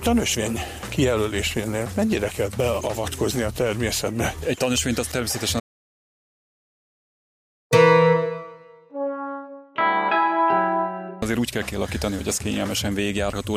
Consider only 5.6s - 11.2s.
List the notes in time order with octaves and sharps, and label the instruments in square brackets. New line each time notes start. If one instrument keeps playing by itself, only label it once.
[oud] E3 [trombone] A#4
[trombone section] C#4
[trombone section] D2 G3 [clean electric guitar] E4
[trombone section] E4 [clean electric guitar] E5 G#5
[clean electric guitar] F#3 G4